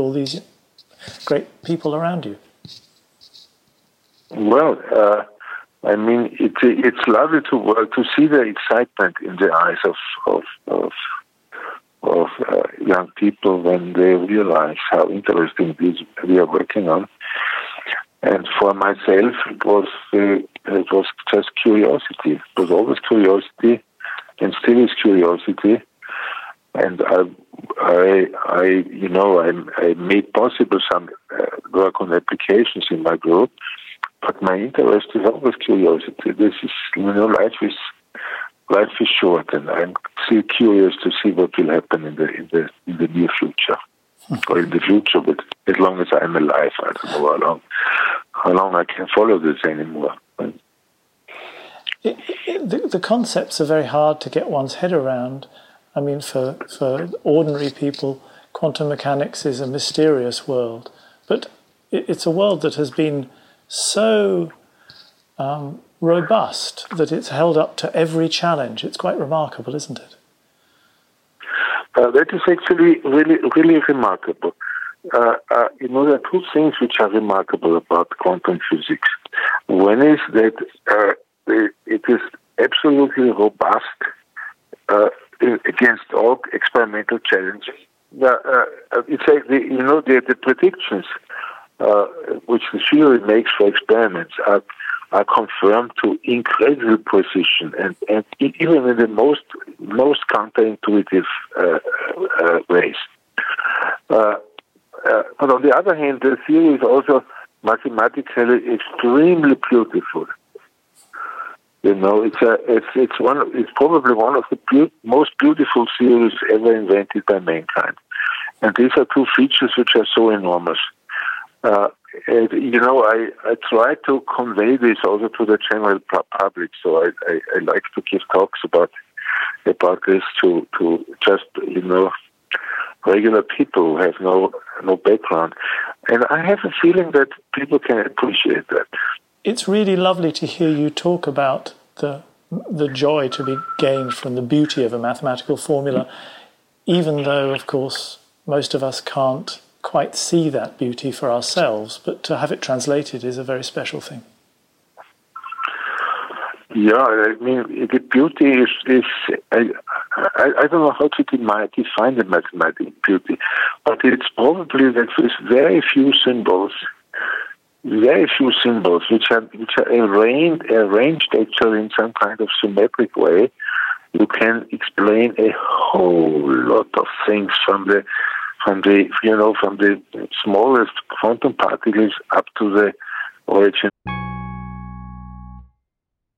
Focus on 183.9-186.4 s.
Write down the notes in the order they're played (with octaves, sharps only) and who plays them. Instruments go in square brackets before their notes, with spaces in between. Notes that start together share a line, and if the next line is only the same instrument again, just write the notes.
[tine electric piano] B1 G#5 C#6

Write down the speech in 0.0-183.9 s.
all these great people around you. Well, uh, I mean, it, it's lovely to work to see the excitement in the eyes of of of, of uh, young people when they realize how interesting this we are working on. And for myself, it was uh, it was just curiosity. It was always curiosity, and still is curiosity. And I, I, I you know, I, I made possible some uh, work on applications in my group but my interest is always curiosity. This is, you know, life is life is short, and I'm still curious to see what will happen in the in the in the near future, hmm. or in the future. But as long as I'm alive, I don't know how long how long I can follow this anymore. It, it, the, the concepts are very hard to get one's head around. I mean, for, for ordinary people, quantum mechanics is a mysterious world, but it, it's a world that has been so um, robust that it's held up to every challenge. It's quite remarkable, isn't it? Uh, that is actually really, really remarkable. Uh, uh, you know, there are two things which are remarkable about quantum physics. One is that uh, it is absolutely robust uh, against all experimental challenges. Uh, it's like the, you know the, the predictions uh, which the theory makes for experiments are are confirmed to incredible precision and, and even in the most most counterintuitive uh, uh, ways. Uh, but on the other hand, the theory is also mathematically extremely beautiful. You know, it's a, it's it's one it's probably one of the be- most beautiful theories ever invented by mankind, and these are two features which are so enormous. Uh, and, you know, I, I try to convey this also to the general public. So I, I, I like to give talks about about this to to just you know regular people who have no no background, and I have a feeling that people can appreciate that. It's really lovely to hear you talk about the the joy to be gained from the beauty of a mathematical formula, even though, of course, most of us can't quite see that beauty for ourselves, but to have it translated is a very special thing. Yeah, I mean, the beauty is, is I, I, I don't know how to define the mathematical beauty, but it's probably that with very few symbols, very few symbols which are which are arranged arranged actually in some kind of symmetric way, you can explain a whole lot of things from the from the you know from the smallest quantum particles up to the origin